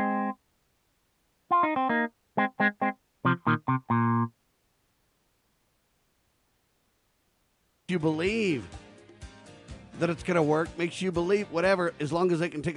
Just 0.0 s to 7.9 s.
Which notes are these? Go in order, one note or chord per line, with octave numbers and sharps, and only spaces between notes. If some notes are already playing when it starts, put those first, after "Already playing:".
Already playing: G#3 C4
F4
D#4
C4
A#3 D#4
G#3 C4
G#3 C4
G#3 C4
C3 F3
A#2 D#3
C3
A#2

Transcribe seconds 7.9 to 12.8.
you believe that it's going to work, makes you believe whatever, as long as they can take